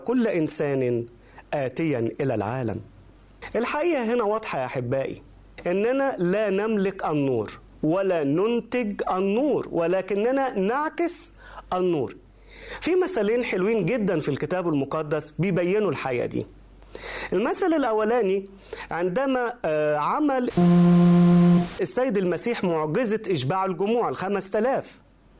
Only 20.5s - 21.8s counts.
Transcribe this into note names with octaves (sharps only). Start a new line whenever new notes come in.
F3